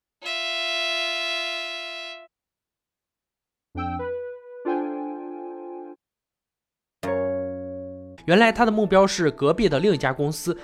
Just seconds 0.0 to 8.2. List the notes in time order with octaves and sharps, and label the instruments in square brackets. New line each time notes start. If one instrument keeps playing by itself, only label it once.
[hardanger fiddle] F4 E5
[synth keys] F2 D4 G5 E6
B4
D4 F4 A4 C5 G5 G#5
[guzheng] F#2 [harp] C#5 F5